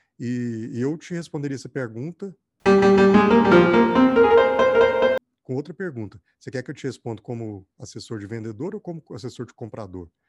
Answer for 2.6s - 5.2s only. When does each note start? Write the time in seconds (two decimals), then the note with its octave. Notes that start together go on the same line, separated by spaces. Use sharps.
2.66 G3
2.82 G3
2.98 G3
3.14 G#3
3.30 A#3
3.45 G3
3.51 F3
3.74 A#3
3.95 C4
4.16 A#4
4.23 G#4
4.30 A#4
4.37 C5
4.59 C5
4.75 A#4
4.81 C5
5.02 C5